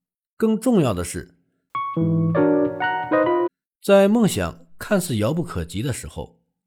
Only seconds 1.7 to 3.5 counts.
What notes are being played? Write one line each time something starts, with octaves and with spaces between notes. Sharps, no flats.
C#6
G#2 E3
D4 F#4 A#4 C#5 D5
F#5 A#5 F#6
D#4 B4 C5 D#5
F4 B5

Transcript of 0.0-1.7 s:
更重要的是，